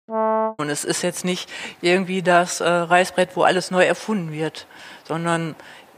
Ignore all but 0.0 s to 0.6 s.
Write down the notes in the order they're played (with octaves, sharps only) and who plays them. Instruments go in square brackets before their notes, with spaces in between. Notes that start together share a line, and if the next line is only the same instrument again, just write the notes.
[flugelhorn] A3